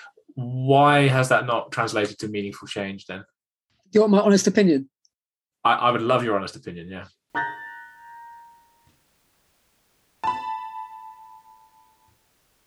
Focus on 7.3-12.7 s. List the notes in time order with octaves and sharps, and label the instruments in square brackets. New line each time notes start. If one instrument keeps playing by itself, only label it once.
[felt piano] A#5 F#6 G6 A6 A#6
[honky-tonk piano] A5 B5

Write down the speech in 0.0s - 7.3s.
Why has that not translated to meaningful change then? Do you want my honest opinion? I, I would love your honest opinion, yeah.